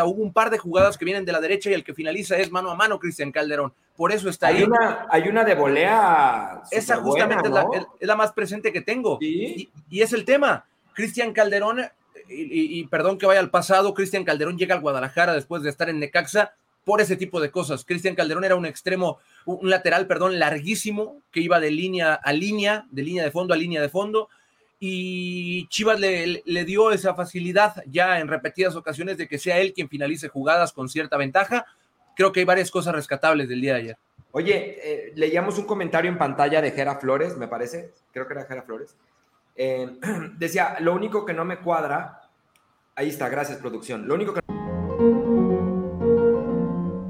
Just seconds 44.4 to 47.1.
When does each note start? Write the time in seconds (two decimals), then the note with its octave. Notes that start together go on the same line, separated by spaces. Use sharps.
44.49 D#3 G#3 G#4
44.66 F2
44.82 D#3
44.90 C5
44.99 C#3 A#3 A#4
45.12 C4 C5
45.16 D#2
45.24 A#3 A#4
45.33 D#2 F#3 F#4
45.49 F2 F#3 F#4
45.66 F2
45.83 F2
46.00 C#3 A#3 A#4
46.16 C#3 A#3 A#4
46.33 D#2 C5
46.49 F3 C4 C5
46.67 F3
46.84 F#2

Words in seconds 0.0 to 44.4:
Hubo un par de jugadas que vienen de la derecha y el que finaliza es mano a mano Cristian Calderón. Por eso está Hay ahí. una, hay una de volea. Esa justamente ¿no? es, la, es- es la más presente que tengo. Sí. Y, y es el tema. Cristian Calderón, y, perdón que vaya al pasado, Cristian Calderón llega al Guadalajara después de estar en Necaxa por ese tipo de cosas. Cristian Calderón era un extremo, un lateral, perdón, larguísimo, que iba de línea a línea, de línea de fondo a línea de fondo. Y Chivas le, le dio esa facilidad ya en repetidas ocasiones de que sea él quien finalice jugadas con cierta ventaja. Creo que hay varias cosas rescatables del día de ayer. Oye, eh, leíamos un comentario en pantalla de Jera Flores, me parece, creo que era Jera Flores. Eh, decía, lo único que no me cuadra, ahí está, gracias producción, lo único que